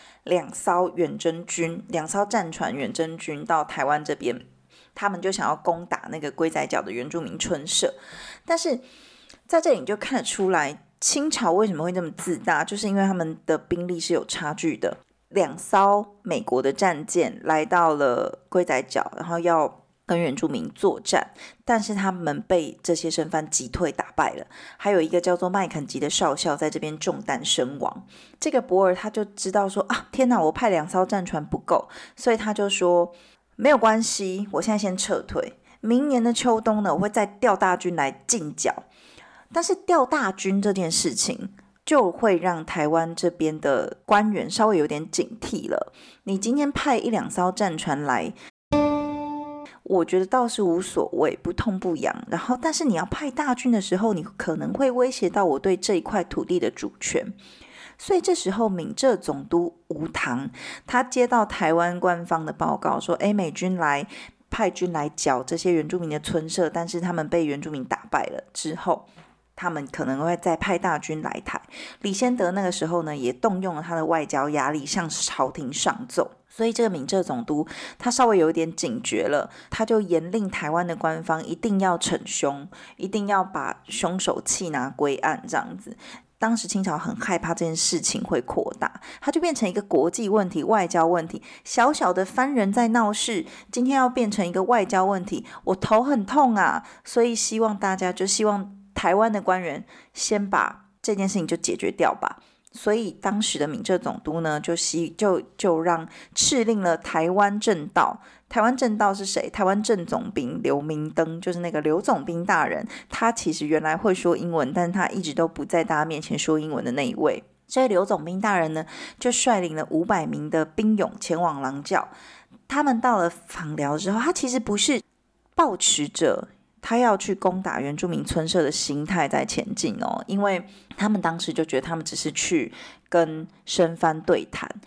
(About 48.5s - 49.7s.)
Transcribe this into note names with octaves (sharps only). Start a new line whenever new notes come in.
D4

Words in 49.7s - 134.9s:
我觉得倒是无所谓，不痛不痒。然后，但是你要派大军的时候，你可能会威胁到我对这一块土地的主权。所以这时候，闽浙总督吴唐他接到台湾官方的报告，说：“诶，美军来派军来剿这些原住民的村社，但是他们被原住民打败了。”之后。他们可能会再派大军来台。李先德那个时候呢，也动用了他的外交压力，向朝廷上奏。所以这个闽浙总督他稍微有一点警觉了，他就严令台湾的官方一定要惩凶，一定要把凶手缉拿归案。这样子，当时清朝很害怕这件事情会扩大，它就变成一个国际问题、外交问题。小小的番人在闹事，今天要变成一个外交问题，我头很痛啊！所以希望大家就希望。台湾的官员先把这件事情就解决掉吧。所以当时的闽浙总督呢，就西就就让敕令了台湾正道。台湾正道是谁？台湾正总兵刘明登，就是那个刘总兵大人。他其实原来会说英文，但他一直都不在大家面前说英文的那一位。所以刘总兵大人呢，就率领了五百名的兵勇前往狼教。他们到了访寮之后，他其实不是抱持着。他要去攻打原住民村社的心态在前进哦，因为他们当时就觉得他们只是去跟生番对谈，